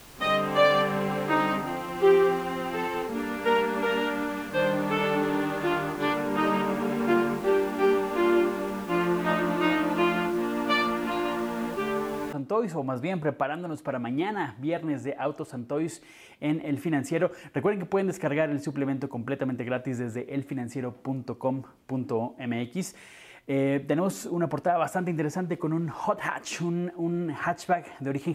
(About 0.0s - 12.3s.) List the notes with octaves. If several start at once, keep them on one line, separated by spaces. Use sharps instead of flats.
D3 G3 C4 D#5
D5
D#4
F3 C4
G4
A4
G3 A#3 D4
A#4
A#4
D#3 G3 D4 C5
A4
F4
D3 G3 A#3 D4
D#4
F4
G3 A#3 D4 G4
G4
F4
F3 A3 D4 F4
D#4
D#4
F4
F3 A#3 D4
D5
F4
D3 A3 D4 G4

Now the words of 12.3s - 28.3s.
and Toys, o más bien preparándonos para mañana, viernes de Autos and Toys en El Financiero. Recuerden que pueden descargar el suplemento completamente gratis desde elfinanciero.com.mx. Eh, tenemos una portada bastante interesante con un hot hatch, un, un, hatchback de origen